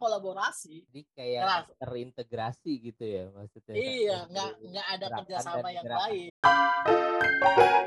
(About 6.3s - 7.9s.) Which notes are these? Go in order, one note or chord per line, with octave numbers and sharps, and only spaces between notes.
F5 B5 D6 G6
F4 A4 D#5
G6 C7
C#5 G5 A#5
C#4 F#4 A#4 B4 F#5 G#5